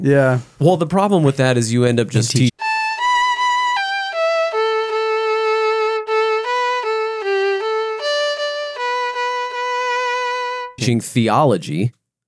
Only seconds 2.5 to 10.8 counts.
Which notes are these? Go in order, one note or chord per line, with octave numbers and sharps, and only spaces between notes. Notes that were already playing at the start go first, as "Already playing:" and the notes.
A5
B5
B5
G5
E5
A4
A4
A4
B4
A4
G4
A4
D5
D5
B4
B4
B4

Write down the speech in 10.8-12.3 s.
teaching theology